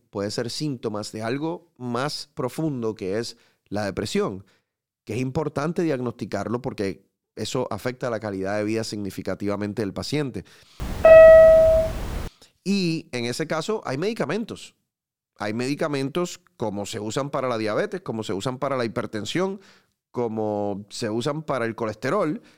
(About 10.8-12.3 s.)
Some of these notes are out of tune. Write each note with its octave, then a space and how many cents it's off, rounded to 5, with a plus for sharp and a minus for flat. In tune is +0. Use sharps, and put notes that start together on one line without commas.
E5 -40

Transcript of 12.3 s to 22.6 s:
Y en ese caso hay medicamentos. Hay medicamentos como se usan para la diabetes, como se usan para la hipertensión, como se usan para el colesterol,